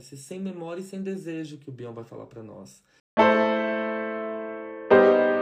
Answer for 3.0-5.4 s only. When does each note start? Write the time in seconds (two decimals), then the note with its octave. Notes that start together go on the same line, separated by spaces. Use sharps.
3.17 A3 E4 A4 C5
4.90 G3 B3 D#4 G4 C5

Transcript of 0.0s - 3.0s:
Sem memória e sem desejo que o Bion vai falar para nós.